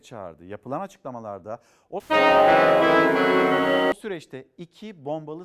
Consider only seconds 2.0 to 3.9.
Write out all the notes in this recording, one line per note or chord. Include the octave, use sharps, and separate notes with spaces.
F#2 C#3 G#3 C4 D#4
E3 E4
F#2 D#3 E3 A3 C4 E4
F#3 F#4
D#3 F#3 C#4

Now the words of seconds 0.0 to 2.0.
çağırdı. Yapılan açıklamalarda o